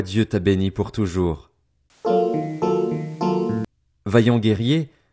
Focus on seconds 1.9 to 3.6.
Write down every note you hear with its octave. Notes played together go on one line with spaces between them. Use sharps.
F#3 A#3 F4 A4
D#3
F#3 A#3 F4 A4
D#3
F#3 A#3 F4 A4
A2